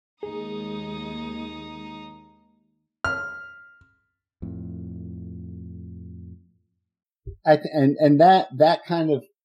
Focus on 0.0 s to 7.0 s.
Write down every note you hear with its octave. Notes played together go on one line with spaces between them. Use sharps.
D#2 G#3 D#4 G#4 D#6
F6
F2 A2